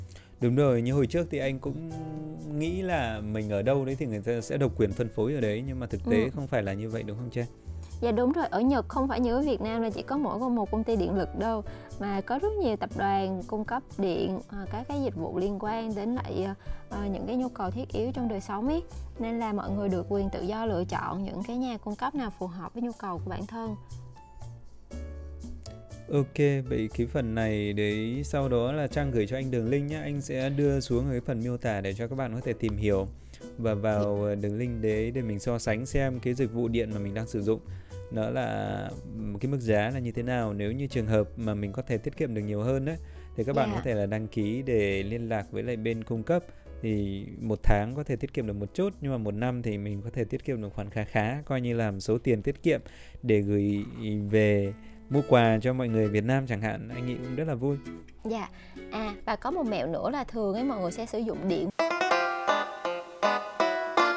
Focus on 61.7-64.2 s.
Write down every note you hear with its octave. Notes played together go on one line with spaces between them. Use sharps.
E4
F4
F#4
F3 F4 G4
G#3 B3 D4
F3
G#3 B3 D4
F#3 E4 F#4
A#3 D4 F4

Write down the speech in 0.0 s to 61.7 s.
Đúng rồi, như hồi trước thì anh cũng nghĩ là mình ở đâu đấy thì người ta sẽ độc quyền phân phối ở đấy nhưng mà thực tế Ừ. không phải là như vậy đúng không Trang? Dạ đúng rồi, ở Nhật không phải như ở Việt Nam là chỉ có mỗi một công ty điện lực đâu Mà có rất nhiều tập đoàn cung cấp điện, ờ, các cái dịch vụ liên quan đến lại ờ, những cái nhu cầu thiết yếu trong đời sống ấy Nên là mọi người được quyền tự do lựa chọn những cái nhà cung cấp nào phù hợp với nhu cầu của bản thân Ok, vậy cái phần này đấy sau đó là Trang gửi cho anh đường link nhá, anh sẽ đưa xuống ở cái phần miêu tả để cho các bạn có thể tìm hiểu và vào ờ, đường link đấy để mình so sánh xem cái dịch vụ điện mà mình đang sử dụng nó là cái mức giá là như thế nào. Nếu như trường hợp mà mình có thể tiết kiệm được nhiều hơn đấy thì các bạn Dạ. có thể là đăng ký để liên lạc với lại bên cung cấp. Thì một tháng có thể tiết kiệm được một chút nhưng mà một năm thì mình có thể tiết kiệm được khoản khá khá coi như là số tiền tiết kiệm để gửi về mua quà cho mọi người Việt Nam chẳng hạn anh nghĩ cũng rất là vui Dạ, à và có một mẹo nữa là thường ấy mọi người sẽ sử dụng điện